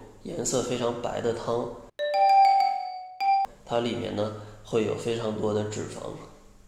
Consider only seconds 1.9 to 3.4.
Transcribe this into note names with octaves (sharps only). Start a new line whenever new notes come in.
D5
G5
G5
F#5
F#5
G5